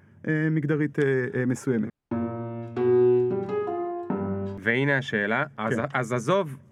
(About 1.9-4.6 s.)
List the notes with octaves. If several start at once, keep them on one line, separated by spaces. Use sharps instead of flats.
A#2
B2
G3
G#4
F4
G2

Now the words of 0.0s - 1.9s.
אה, מגדרית אה, אה, מסוימת.